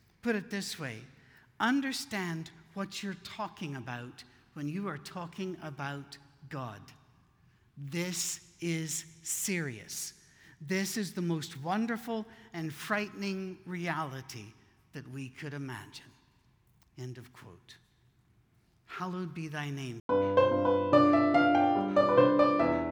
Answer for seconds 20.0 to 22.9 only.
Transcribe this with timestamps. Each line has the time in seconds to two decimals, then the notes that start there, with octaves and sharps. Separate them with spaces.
20.09 G2 B4
20.37 C5
20.51 G2
20.65 B4
20.92 D3 D5
21.13 E5
21.34 D3 F5
21.55 G5
21.76 G3
21.96 D5
22.09 B4
22.17 D3 C5
22.39 D5
22.59 E2 E5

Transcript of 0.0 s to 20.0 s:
put it this way understand what you're talking about when you are talking about God. This is serious. This is the most wonderful and frightening reality that we could imagine. End of quote. Hallowed be thy name.